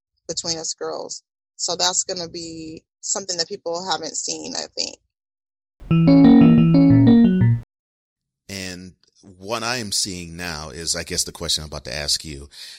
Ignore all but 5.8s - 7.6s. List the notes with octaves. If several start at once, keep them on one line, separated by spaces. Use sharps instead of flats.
E3
C#4
A#3
E3
E3
C#4
A#2
A#3
F#3
A#2